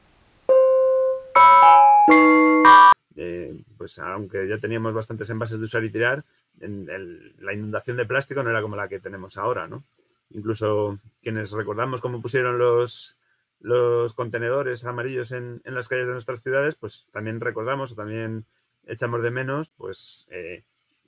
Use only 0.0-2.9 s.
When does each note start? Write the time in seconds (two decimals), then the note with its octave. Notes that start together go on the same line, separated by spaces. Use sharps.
0.49 C5
1.35 C#5 B5 E6 C#7
1.62 G#5
2.08 D#4 B4 C#6 C7
2.65 B5 C#6 D6 G6 A#6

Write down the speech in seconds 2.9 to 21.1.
eh, pues aunque ya teníamos bastantes envases de usar y tirar, la inundación de plástico no era como la que tenemos ahora, ¿no? Incluso quienes recordamos cómo pusieron los, los contenedores amarillos en, en, las calles de nuestras ciudades, pues también recordamos o también echamos de menos, pues, eh,